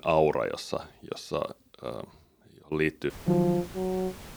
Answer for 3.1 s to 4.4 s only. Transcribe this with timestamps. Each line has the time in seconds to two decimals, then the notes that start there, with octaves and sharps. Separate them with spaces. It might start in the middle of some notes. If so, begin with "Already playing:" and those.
3.28 D#3 F3 F#3
3.75 F#3